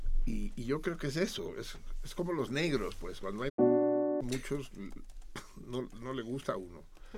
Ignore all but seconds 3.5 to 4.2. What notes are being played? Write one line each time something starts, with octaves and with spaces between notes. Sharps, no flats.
B2 D4 F#4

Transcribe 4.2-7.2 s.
muchos no, no le gusta a uno,